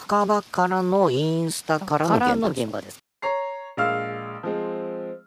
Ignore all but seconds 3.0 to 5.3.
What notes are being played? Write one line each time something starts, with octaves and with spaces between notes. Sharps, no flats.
C#5 A#5 C7
A#1 G#3 F5 E6 F6
F3 G#3 C4